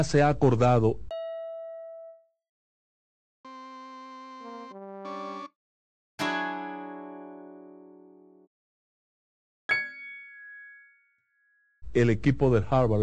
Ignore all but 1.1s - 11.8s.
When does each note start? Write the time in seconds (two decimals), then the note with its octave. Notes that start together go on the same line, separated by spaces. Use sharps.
1.11 E5
3.45 C4
4.42 A#3
4.71 G3
5.05 C#4 D4
6.19 F#3 D4 E4 F#4 G#4
9.69 G#6 C#7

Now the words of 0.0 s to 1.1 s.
se ha acordado